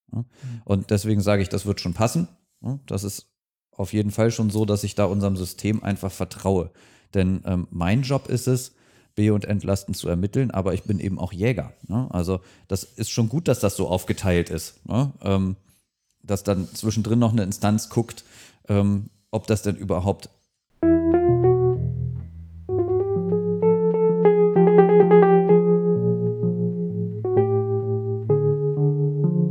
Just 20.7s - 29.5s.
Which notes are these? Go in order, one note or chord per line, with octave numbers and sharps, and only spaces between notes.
E2 E4
F4
B2
F#4
E2
E2
G#2 F#4
F4
F#4
G4
F3
G#4
F3 A4
A4
F3
G#4
F3 G4
G#4
G4
G#4
F3 G4
G#4
G4
F3 G#4
A#2
F3
A2
F#4
A2 G4
A2
D3 G#4
D3
F3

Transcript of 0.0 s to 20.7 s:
Ne? Und deswegen sage ich, das wird schon passen. Ne? Das ist auf jeden Fall schon so, dass ich da unserem System einfach vertraue. Denn ähm, mein Job ist es, B- und Entlasten zu ermitteln, aber ich bin eben auch Jäger. Ne? Also das ist schon gut, dass das so aufgeteilt ist. Ne? Ähm, dass dann zwischendrin noch eine Instanz guckt, ähm, ob das denn überhaupt